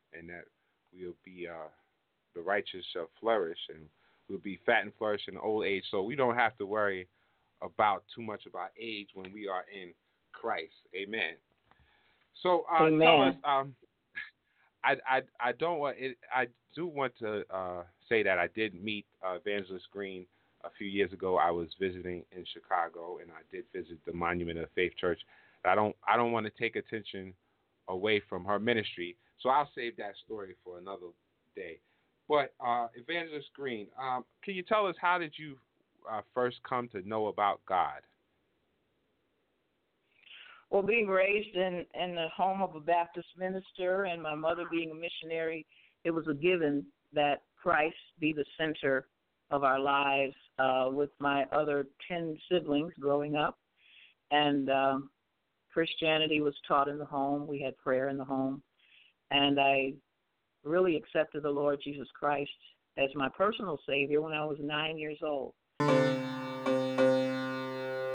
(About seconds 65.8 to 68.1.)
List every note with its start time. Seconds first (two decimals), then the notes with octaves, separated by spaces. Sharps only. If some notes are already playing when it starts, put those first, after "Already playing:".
Already playing: D3
65.88 C3
66.66 C3
66.98 C3